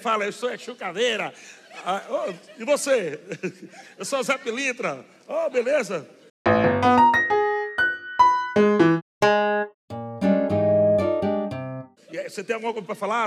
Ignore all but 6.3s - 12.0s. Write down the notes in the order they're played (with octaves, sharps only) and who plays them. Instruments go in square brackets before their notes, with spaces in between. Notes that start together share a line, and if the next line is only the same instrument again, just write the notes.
[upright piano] A1
G1
B3
A#5
A#6
G#4
F#6
B5
G#3
E3
[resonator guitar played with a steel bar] G#3
[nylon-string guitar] A#2
G3 G#3 C#4 D4 F#4 A4
G#2 E3 G#3 A3 D#4 G4
D#4 F4 A4 D5
G#3 D4 G4
C3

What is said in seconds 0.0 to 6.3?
Fala, eu sou a chucaveira. Ah, oh, e você? Eu sou Zé Pilintra. Oh, beleza.